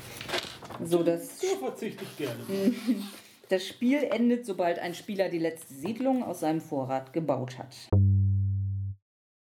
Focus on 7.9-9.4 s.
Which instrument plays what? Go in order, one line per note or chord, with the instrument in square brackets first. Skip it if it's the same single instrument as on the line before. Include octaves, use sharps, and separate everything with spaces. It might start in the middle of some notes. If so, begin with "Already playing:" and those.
[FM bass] G2